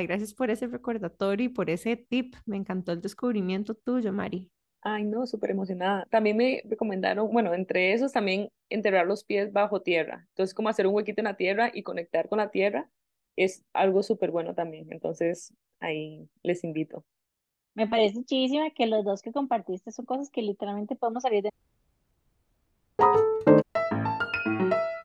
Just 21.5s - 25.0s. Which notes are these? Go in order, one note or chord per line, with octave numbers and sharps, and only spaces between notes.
G#4 F#5 A#5 B5 D#6
A4
D#3 A3 D4 D#4 C5 D5
E5
A1
A5
F6
D#7
A2
F#3
E5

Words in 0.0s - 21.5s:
Gracias por ese recordatorio y por ese tip. Me encantó el descubrimiento tuyo, Mari. Ay, no, súper emocionada. También me recomendaron, bueno, entre esos también enterrar los pies bajo tierra. Entonces, como hacer un huequito en la tierra y conectar con la tierra es algo súper bueno también. Entonces, ahí les invito. Me parece muchísima que los dos que compartiste son cosas que literalmente podemos salir de